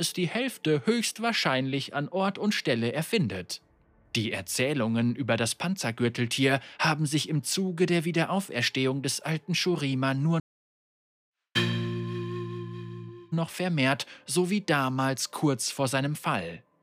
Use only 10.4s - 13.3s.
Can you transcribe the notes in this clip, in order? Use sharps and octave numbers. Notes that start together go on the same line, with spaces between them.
A#2 F3 F4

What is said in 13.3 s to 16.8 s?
noch vermehrt, so wie damals kurz vor seinem Fall.